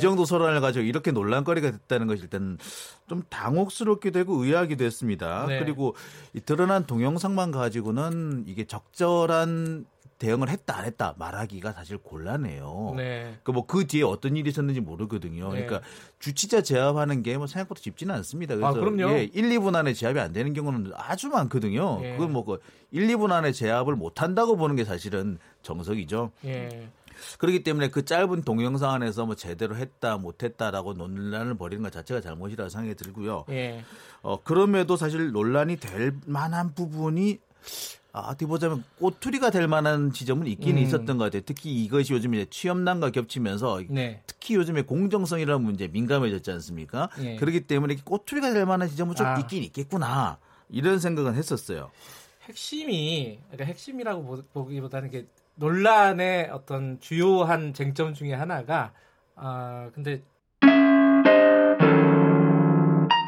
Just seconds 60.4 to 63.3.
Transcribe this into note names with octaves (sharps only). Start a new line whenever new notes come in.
C#4 E5
D4 C5 D#5
D#3 F3 F#3 C#4 A4
A#5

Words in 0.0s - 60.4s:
이 정도 소란을 가지고 이렇게 논란거리가 됐다는 것이 일단 좀 당혹스럽기도 하고 의아하기도 했습니다. 네. 그리고 이 드러난 동영상만 가지고는 이게 적절한 대응을 했다 안 했다 말하기가 사실 곤란해요. 네. 그뭐그 그 뒤에 어떤 일이 있었는지 모르거든요. 네. 그러니까 주치자 제압하는 게 뭐 생각보다 쉽지는 않습니다. 그래서 아, 그럼요. 예, 1, 2분 안에 제압이 안 되는 경우는 아주 많거든요. 예. 그건 뭐 그 1, 2분 안에 제압을 못 한다고 보는 게 사실은 정석이죠. 예. 그렇기 때문에 그 짧은 동영상 안에서 뭐 제대로 했다 못했다라고 논란을 벌이는 것 자체가 잘못이라고 생각이 들고요. 예. 어 그럼에도 사실 논란이 될 만한 부분이 아, 어떻게 보자면 꼬투리가 될 만한 지점은 있기는 음. 있었던 것 같아요. 특히 이것이 요즘 이제 취업난과 겹치면서 네. 특히 요즘에 공정성이라는 문제에 민감해졌지 않습니까? 네. 그렇기 때문에 꼬투리가 될 만한 지점은 좀 아. 있긴 있겠구나. 이런 생각은 했었어요. 핵심이, 그러니까 핵심이라고 보기보다는 게 논란의 어떤 주요한 쟁점 중에 하나가, 아, 근데